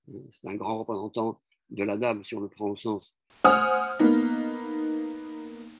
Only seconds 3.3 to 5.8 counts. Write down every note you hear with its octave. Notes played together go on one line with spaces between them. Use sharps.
C5 F#5 G#5 D#6 F6
A#3 B3 D#4